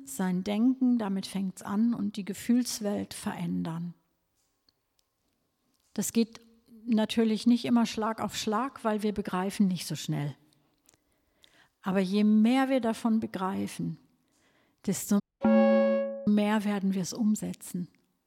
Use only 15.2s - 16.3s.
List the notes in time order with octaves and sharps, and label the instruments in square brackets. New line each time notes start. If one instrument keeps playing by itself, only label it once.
[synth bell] A3 [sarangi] C#5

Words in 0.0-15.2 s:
sein Denken, damit fängt es an, und die Gefühlswelt verändern. Das geht natürlich nicht immer Schlag auf Schlag, weil wir begreifen nicht so schnell. Aber je mehr wir davon begreifen, desto